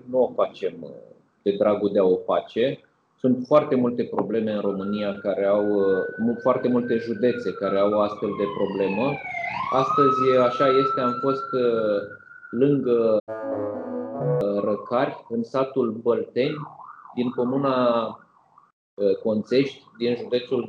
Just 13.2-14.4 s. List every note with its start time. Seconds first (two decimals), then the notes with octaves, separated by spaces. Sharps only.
13.28 A2
13.43 C#4
13.51 G#2
13.74 A2 B3
14.13 C#3
14.20 B2 D3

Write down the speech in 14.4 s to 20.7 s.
Răcari, în satul Bălteni, din comuna Conțești, din județul